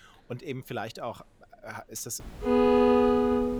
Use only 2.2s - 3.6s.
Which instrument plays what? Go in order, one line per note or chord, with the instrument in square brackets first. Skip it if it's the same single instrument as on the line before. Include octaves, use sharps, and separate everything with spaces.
[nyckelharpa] B3 G#4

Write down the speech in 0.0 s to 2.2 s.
Und eben vielleicht auch äh, ist das